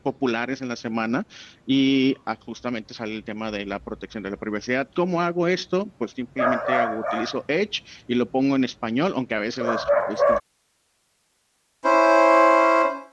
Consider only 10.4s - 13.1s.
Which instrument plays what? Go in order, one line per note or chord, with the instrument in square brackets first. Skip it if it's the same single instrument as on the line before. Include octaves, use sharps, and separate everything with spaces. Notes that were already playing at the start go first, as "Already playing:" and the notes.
[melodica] C#4 E4 C5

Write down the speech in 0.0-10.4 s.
populares en la semana y ah, justamente sale el tema de la protección de la privacidad. ¿Cómo hago esto? Pues simplemente utilizo Edge y lo pongo en español, aunque a veces es,